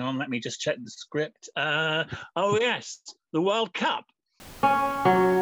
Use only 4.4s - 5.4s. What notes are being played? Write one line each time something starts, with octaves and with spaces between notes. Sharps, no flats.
C#4
F#3